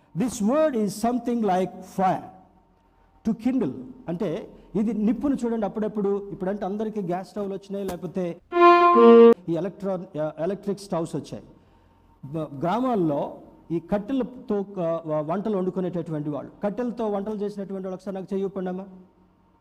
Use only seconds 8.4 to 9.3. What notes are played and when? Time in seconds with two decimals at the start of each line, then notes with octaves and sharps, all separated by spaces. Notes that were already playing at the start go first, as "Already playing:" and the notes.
8.57 F4
8.94 A#3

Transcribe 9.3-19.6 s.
ఈ ఎలక్ట్రాన్ ఎలక్ట్రిక్ స్టవ్స్ వచ్చాయి. గ్రామాల్లో ఈ కట్టెలతో వంటలు వండుకునేటటువంటి వాళ్ళు. కట్టెలతో వంటలు చేసినటువంటి వాళ్ళు ఒకసారి నాకు చెయ్యప్పండమ్మా